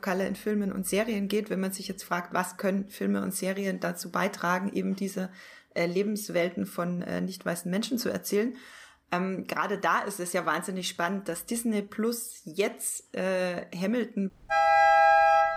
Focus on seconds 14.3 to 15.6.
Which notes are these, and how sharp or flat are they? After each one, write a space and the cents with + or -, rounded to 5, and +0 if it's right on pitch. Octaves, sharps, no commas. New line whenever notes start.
E5 +0 G#5 -40